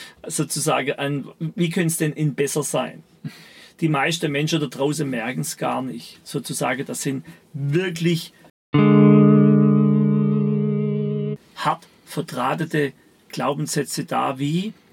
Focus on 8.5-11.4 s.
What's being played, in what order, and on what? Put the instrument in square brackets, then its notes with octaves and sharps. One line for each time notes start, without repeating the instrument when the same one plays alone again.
[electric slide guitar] D3 G#3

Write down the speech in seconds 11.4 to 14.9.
hart verdrahtete Glaubenssätze da, wie